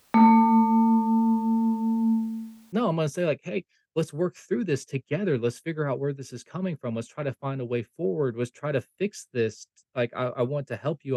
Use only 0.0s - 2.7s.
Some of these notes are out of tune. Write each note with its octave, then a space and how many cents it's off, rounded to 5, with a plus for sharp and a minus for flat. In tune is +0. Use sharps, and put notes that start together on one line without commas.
A3 +35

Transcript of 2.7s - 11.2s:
No, I'm going to say, like, hey, let's work through this together. Let's figure out where this is coming from. Let's try to find a way forward. Let's try to fix this. Like, I, I want to help you.